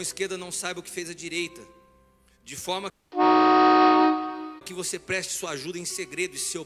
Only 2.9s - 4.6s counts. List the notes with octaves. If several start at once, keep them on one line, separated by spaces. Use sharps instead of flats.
D#4 F#4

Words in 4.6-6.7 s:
que você preste sua ajuda em segredo, e seu